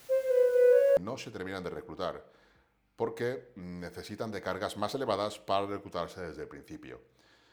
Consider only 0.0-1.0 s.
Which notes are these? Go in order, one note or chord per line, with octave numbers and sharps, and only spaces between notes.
C5
B4
B4
C#5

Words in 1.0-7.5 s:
no se terminan de reclutar porque necesitan de cargas más elevadas para reclutarse desde el principio.